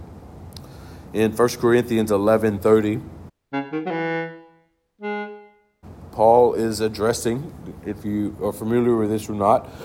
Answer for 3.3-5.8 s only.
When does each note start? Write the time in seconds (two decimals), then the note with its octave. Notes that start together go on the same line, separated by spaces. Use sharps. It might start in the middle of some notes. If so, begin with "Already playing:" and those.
3.53 C#3
3.72 D#3
3.86 F#3
3.91 E3
5.01 G#3